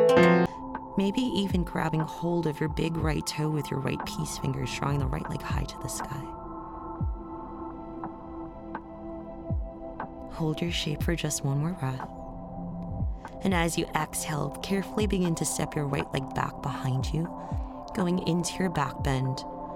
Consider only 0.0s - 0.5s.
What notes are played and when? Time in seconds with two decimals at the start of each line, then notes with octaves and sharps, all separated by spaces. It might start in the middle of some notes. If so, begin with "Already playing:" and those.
Already playing: E3 A3
0.09 C4
0.17 F3
0.23 F#3